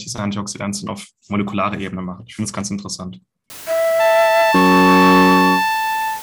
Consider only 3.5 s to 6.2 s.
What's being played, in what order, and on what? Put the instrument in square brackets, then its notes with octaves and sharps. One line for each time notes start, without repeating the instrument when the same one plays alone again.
[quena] E5
[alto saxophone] A5
[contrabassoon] F#2 [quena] C#6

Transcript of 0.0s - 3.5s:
diese Antioxidantien auf molekularer Ebene machen. Ich finde es ganz interessant.